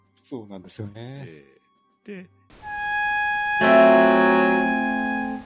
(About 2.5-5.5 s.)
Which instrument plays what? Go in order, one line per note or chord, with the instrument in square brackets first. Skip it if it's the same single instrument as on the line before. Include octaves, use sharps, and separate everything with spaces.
[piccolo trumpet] G#5
[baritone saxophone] F#3 [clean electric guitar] A3 C4 [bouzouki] F4 E5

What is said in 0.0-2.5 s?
そうなんですよね。ええで、